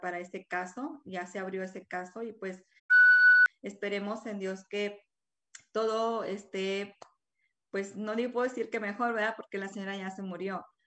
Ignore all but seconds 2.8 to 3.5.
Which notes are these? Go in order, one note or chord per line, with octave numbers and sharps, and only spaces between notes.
F#6